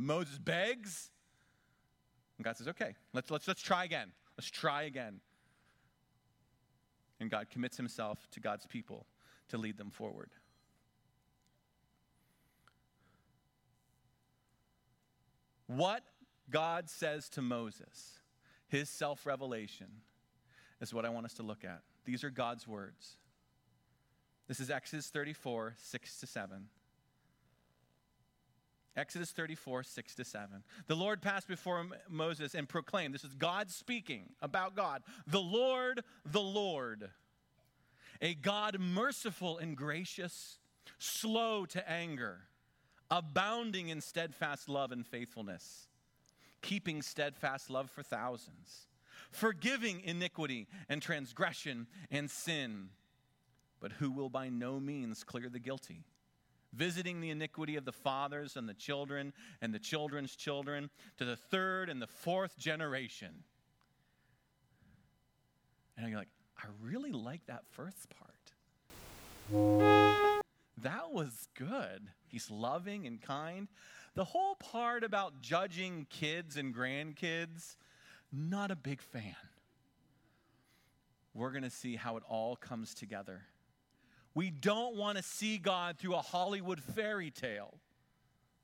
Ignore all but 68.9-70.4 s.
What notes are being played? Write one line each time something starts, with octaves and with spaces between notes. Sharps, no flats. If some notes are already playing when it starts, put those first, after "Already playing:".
G#2
G#4